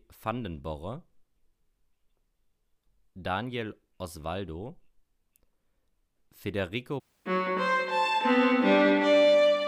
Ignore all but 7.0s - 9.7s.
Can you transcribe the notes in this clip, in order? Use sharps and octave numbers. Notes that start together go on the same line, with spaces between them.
F#3
C5
A5
B3 C4
G3 D4
D5